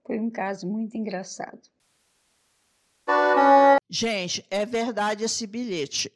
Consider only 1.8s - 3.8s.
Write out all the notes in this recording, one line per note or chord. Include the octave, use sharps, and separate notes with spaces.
D4 F#4 B4 D5
C#4